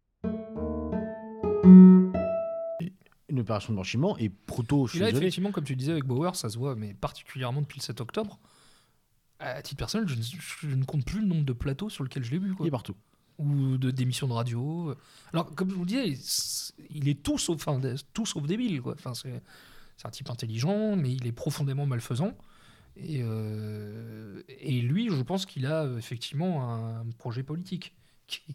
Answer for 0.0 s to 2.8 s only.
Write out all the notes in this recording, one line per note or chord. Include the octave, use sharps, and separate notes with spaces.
A3
D#2
A3
G#4
F#3
E5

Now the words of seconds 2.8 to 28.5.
Et Une opération de blanchiment et Proutot, je Et là, désolé. effectivement, comme tu disais avec Bauer, ça se voit, mais particulièrement depuis le 7 octobre. À titre personnel, je ne, je ne compte plus le nombre de plateaux sur lesquels je l'ai vu. quoi. Il est partout. ou de d'émissions de radio. Alors, comme je vous le disais, il est tout sauf, enfin, tout sauf débile. Quoi. Enfin, c'est, c'est un type intelligent, mais il est profondément malfaisant. Et, euh, et lui, je pense qu'il a euh, effectivement un projet politique qui,